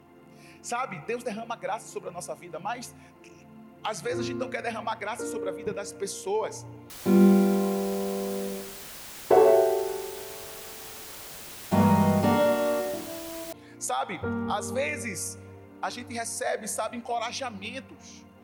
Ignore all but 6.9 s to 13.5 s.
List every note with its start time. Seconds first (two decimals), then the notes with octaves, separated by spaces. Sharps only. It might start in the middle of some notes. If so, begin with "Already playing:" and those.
7.06 G3 B3 F4
9.30 F#4 G4 A4 C#5 E5 F#5
11.71 G2 E3 G#3 A#3 F#4 D#5
12.23 A#3 D4 F#4
12.93 E4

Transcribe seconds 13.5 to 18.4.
Sabe, às vezes a gente recebe, sabe, encorajamentos,